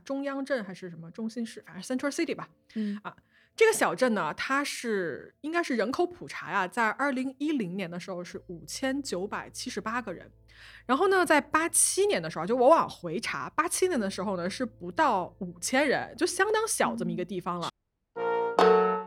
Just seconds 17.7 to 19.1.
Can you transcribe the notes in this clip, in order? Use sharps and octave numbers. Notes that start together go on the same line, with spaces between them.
A#1 F3 A#4
F#3 A3 A#3 F#4 A4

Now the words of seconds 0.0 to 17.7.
中央镇还是什么中心市？反正 Central City 吧。嗯这个小镇呢，它是应该是人口普查呀，在二零一零年的时候是五千九百七十八个人，然后呢，在八七年的时候，就我往回查，八七年的时候呢是不到五千人，就相当小这么一个地方了。